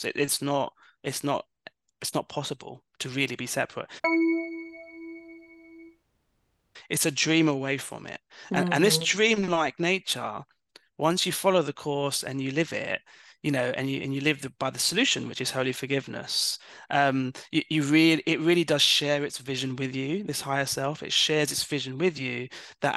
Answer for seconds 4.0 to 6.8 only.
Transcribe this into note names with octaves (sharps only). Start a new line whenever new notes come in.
E4 C#7